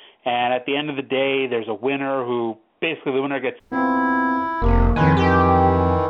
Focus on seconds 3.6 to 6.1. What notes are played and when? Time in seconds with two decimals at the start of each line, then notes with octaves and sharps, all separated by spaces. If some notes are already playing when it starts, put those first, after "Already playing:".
3.72 B3 C4 E4 F4
4.62 F1 C3 A#3
4.96 F2 A2 D#3 G#3 B4 G#5
5.17 D#3 E3 G4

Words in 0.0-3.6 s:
and at the end of the day, there's a winner who basically the winner gets